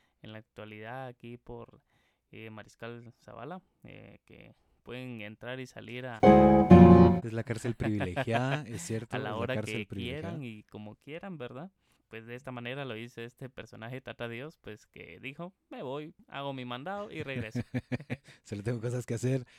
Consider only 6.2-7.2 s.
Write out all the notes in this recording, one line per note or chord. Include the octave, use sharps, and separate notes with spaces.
D2 G#3 E4 G#4 C5 F#5
F2 A#2 C#3 F3 F#3 F4